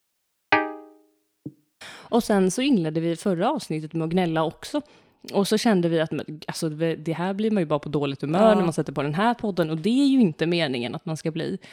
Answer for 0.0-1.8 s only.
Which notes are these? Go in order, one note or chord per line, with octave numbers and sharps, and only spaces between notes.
D#4 G4 G#4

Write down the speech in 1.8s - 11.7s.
Och sen så inledde vi förra avsnittet med att gnälla också. Och så kände vi att alltså, det det här blir man ju bara på dåligt humör Ja. när man sätter på den här podden. Och det är ju inte meningen att man ska bli.